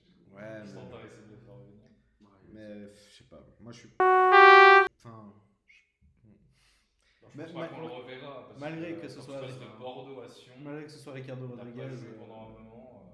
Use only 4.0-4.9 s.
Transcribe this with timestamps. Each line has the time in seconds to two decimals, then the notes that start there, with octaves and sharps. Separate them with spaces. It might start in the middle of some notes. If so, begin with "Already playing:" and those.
Already playing: F#4
4.33 G4